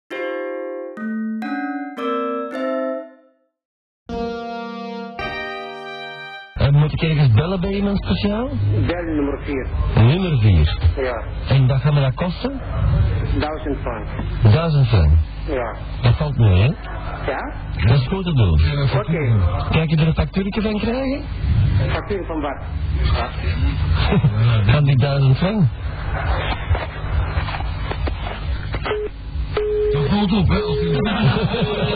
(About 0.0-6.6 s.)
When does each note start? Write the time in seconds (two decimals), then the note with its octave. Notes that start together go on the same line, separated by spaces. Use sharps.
0.11 D#4 F4 G4 C5
0.97 A3
1.42 C#4 D4 F#5
1.97 A#3 C4 A#4 D5 D6 E6
2.51 C4 D#4 C5 E5
4.09 E3 G3 A#3 B4 F5 A#5
5.19 D3 A#3 G4 D#5 G5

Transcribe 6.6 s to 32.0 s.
Uh, moet ik ergens bellen bij iemand speciaal? Bel nummer 4. Nummer 4. Ja, En wat gaat me dat kosten? 1000 frank. 1000 frank. Ja. Dat valt mee, hè? Ja? Dat is goed te doen. Oké. Kijk je er een factuurtje van krijgen? Factuur van wat? Van die 1000 frank? Dat valt op, hè?